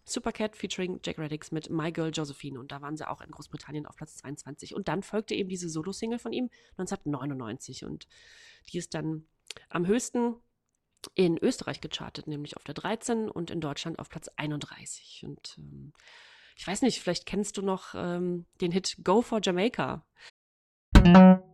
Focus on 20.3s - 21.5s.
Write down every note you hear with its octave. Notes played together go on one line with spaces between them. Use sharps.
F#3
F3
F#3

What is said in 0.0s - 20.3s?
Supercat featuring Jack Reddix mit My Girl Josephine. Und da waren sie auch in Großbritannien auf Platz 22. Und dann folgte eben diese Solo-Single von ihm 1999. Und die ist dann am höchsten in Österreich gechartet, nämlich auf der 13 und in Deutschland auf Platz 31. Und ähm, ich weiß nicht, vielleicht kennst du noch ähm, den Hit Go for Jamaica.